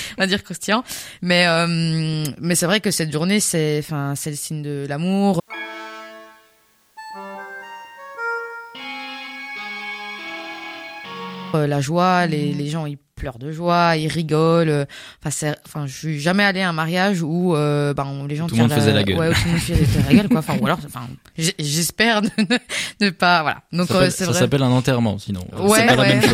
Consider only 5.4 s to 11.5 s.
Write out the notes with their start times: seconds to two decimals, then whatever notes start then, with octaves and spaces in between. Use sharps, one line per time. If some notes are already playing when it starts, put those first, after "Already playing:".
5.50 A3 E4 A5 E6 G#6 C#7
6.98 A5
7.14 G3
7.37 C5
7.62 A#5
7.98 C#5
8.17 A#4
8.75 C4 G#5 C#6
9.57 G#3 G#4
10.19 E4 F#4
11.05 C#2 F#3 A#4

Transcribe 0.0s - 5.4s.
on va dire croustillant. Mais euh, mais c'est vrai que cette journée, c'est enfin c'est le signe de l'amour,